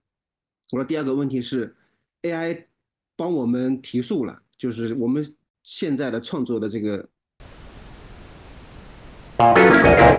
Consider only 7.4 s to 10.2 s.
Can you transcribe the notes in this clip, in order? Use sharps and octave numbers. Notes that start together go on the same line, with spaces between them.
A#2
F#3 C#4 F4 A4 B4
A#3 C#4 E4
A#1 E2 C#5 D#5
C#2 A#2 C4 E4 A#4 F5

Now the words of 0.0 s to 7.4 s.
我的第二个问题是，AI 帮我们提速了，就是我们现在的创作的这个